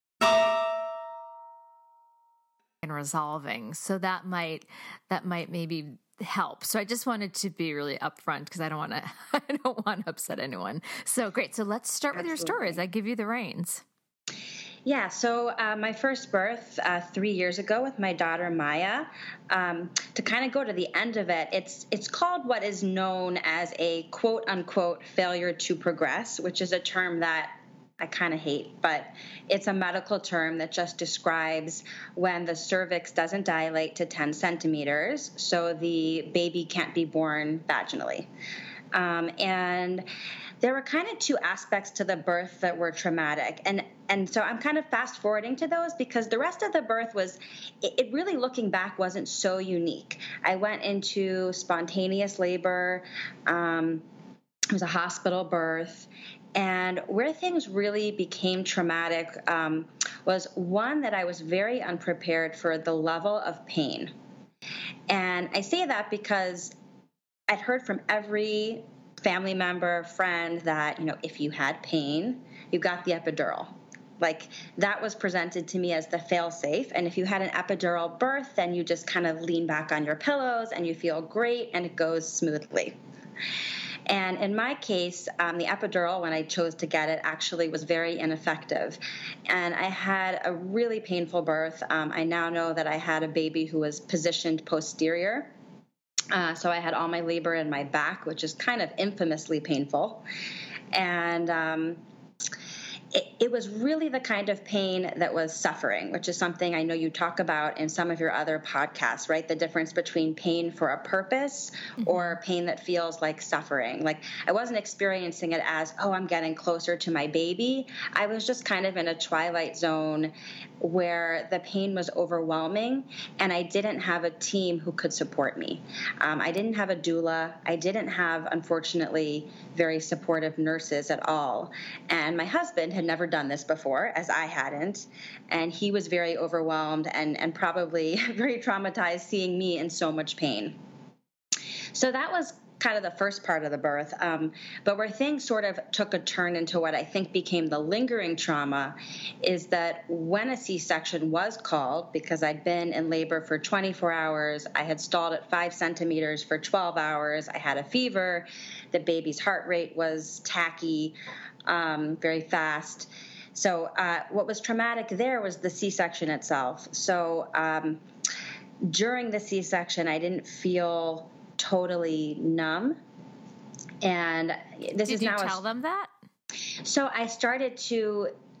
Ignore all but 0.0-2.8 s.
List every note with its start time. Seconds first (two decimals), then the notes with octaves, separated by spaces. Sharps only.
0.21 E5 A#5 D6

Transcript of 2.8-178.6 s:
and resolving. So that might that might maybe help. So I just wanted to be really upfront because I don't want to I don't want to upset anyone. So great. So let's start Absolutely. with your stories. I give you the reins. Yeah, so uh, my first birth uh, three years ago with my daughter Maya. Um, to kind of go to the end of it, it's it's called what is known as a quote unquote failure to progress, which is a term that I kind of hate, but it's a medical term that just describes when the cervix doesn't dilate to 10 centimeters, so the baby can't be born vaginally. Um, and there were kind of two aspects to the birth that were traumatic. And and so i'm kind of fast forwarding to those because the rest of the birth was it, it really looking back wasn't so unique. I went into spontaneous labor um, it was a hospital birth. And where things really became traumatic um, was one that i was very unprepared for the level of pain. And i say that because i'd heard from every family member, friend that, you know, if you had pain, you got the epidural. Like that was presented to me as the fail safe. And if you had an epidural birth, then you just kind of lean back on your pillows and you feel great and it goes smoothly. And in my case, um, the epidural, when I chose to get it, actually was very ineffective. And I had a really painful birth. Um, I now know that I had a baby who was positioned posterior Uh, so I had all my labor in my back, which is kind of infamously painful. And um, it, it, was really the kind of pain that was suffering, which is something I know you talk about in some of your other podcasts, right? The difference between pain for a purpose mm-hmm. or pain that feels like suffering. Like I wasn't experiencing it as, oh, I'm getting closer to my baby. I was just kind of in a twilight zone where the pain was overwhelming and I didn't have a team who could support me. Um, I didn't have a doula. I didn't have, unfortunately, very supportive nurses at all. And my husband had never done this before, as I hadn't. And he was very overwhelmed and, and probably very traumatized seeing me in so much pain. So that was kind of the first part of the birth. Um, but where things sort of took a turn into what I think became the lingering trauma is that when a C section was called, because I'd been in labor for 24 hours, I had stalled at five centimeters for 12 hours, I had a fever, the baby's heart rate was tachy, um, very fast. So, uh, what was traumatic there was the C section itself. So, um, during the C section, I didn't feel totally numb. And this Did is you now tell a, them that? So I started to